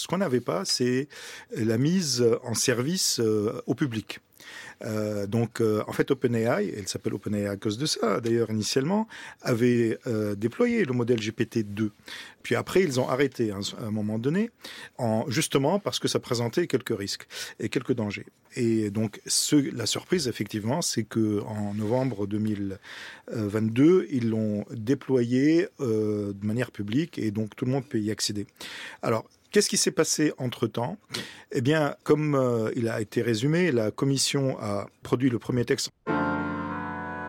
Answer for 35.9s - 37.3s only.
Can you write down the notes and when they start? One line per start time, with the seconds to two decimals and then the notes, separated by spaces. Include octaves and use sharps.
36.06 F#2 D3 F3 A3 A#4 C5
36.38 A#4 C5
36.69 B4 C#5